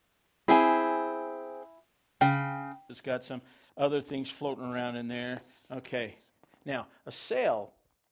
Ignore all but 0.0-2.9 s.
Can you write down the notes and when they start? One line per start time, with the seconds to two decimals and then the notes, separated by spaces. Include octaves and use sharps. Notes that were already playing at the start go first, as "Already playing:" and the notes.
0.48 C4 E4 G#4 G#5
2.21 C#3 G5